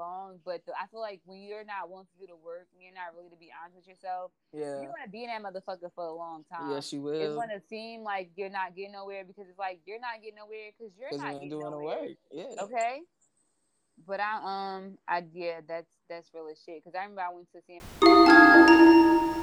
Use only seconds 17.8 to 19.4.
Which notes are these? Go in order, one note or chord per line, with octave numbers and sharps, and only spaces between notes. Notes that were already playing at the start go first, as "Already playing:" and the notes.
E4 G4 F5 D#6
C#4 D#4 A5 D#6 F6 G#6
E4 D#5
A#5
E4